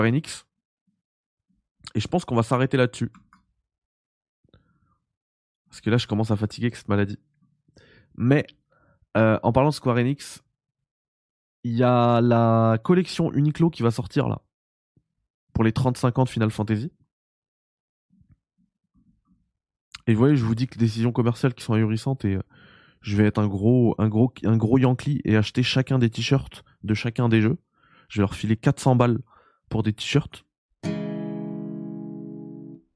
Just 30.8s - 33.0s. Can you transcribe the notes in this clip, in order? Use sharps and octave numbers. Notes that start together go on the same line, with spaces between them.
C#3 E3 G#3